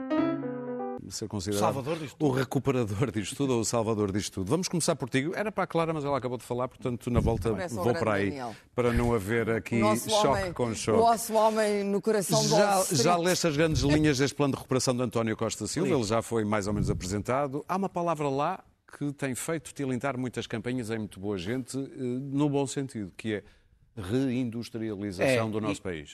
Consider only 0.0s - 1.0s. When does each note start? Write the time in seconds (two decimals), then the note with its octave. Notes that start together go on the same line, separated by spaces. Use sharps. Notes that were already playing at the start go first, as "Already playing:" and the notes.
Already playing: C4
0.10 D#4
0.17 C#3 E4
0.43 B3
0.67 B3
0.79 G4